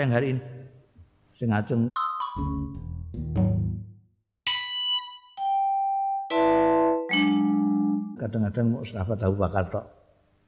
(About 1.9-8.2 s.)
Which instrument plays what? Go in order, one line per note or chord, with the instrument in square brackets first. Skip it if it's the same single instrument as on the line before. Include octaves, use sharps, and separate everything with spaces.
[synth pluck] C6 D#6 E6
B5 C#6
[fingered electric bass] F#1 D2 C#3
E1
D#2 A#2
[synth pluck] G#2 F#3
[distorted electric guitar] B5
[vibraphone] G5
E4 B4 D5 E5 A5 C6
F#3 G#3 D4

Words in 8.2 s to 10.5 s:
kadang-kadang mau sahabat Abu Bakar tok.